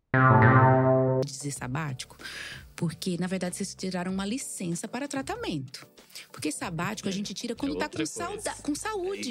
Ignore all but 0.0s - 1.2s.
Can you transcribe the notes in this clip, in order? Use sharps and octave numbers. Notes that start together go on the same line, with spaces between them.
C3
A2
A2
C3